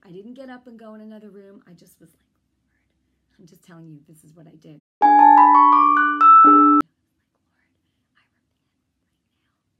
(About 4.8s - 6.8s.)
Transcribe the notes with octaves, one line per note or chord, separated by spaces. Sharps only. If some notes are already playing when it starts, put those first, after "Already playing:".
D4 G#4 G#5
A5
B5
C#6
D6
F#6
E6
D4 G#4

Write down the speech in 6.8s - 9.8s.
Like, Lord, I repent right now.